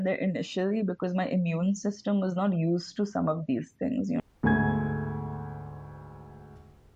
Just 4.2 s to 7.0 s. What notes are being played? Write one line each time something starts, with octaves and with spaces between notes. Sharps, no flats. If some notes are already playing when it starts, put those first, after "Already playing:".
D2 G#2 A3 B3 G#5 G#6